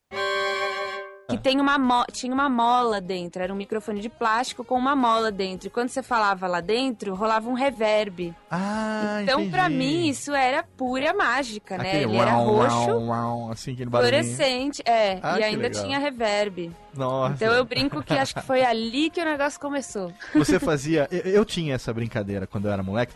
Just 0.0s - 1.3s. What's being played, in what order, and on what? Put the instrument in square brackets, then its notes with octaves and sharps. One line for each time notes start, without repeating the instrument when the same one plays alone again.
[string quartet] G4 C#5 D5 G5 C6 C#6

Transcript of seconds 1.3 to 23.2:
que tem uma tinha uma mola dentro, era um microfone de plástico com uma mola dentro. E quando você falava lá dentro, rolava um reverb. Ah, então, pra entendi. mim, isso era pura mágica, né? Aquele Ele era uau, roxo, uau, uau, assim, aquele fluorescente, é, Ah, e ainda legal. tinha reverb. Nossa. Então eu brinco que acho que foi ali que o negócio começou. Você fazia. Eu, eu tinha essa brincadeira quando eu era moleque.